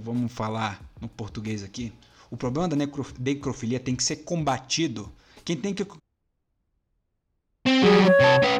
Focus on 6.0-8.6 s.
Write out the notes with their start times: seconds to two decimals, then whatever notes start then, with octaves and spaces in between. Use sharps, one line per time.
7.66 C4
7.83 F#3 G3 G#4
8.06 C#5
8.20 C3 A5
8.43 C#4 B4